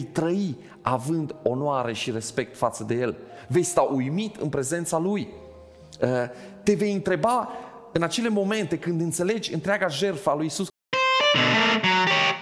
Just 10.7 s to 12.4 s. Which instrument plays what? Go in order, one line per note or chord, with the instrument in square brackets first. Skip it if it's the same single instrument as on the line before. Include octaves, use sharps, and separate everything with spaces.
[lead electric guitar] C5
D5
B2 D3
A3 A#3
F#3
G4 C#5